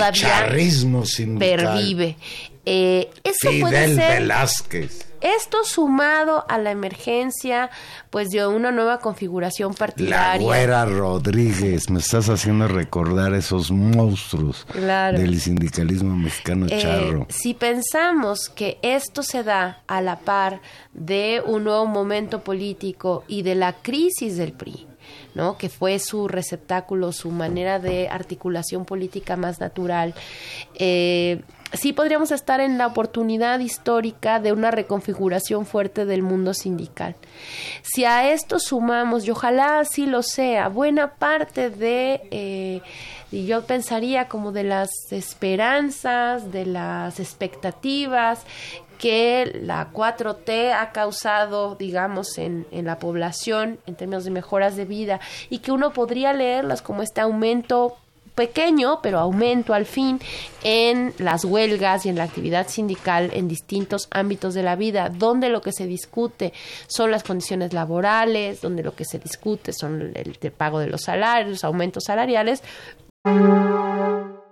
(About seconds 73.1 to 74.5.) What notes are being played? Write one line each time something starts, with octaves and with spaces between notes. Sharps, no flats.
G3 G#4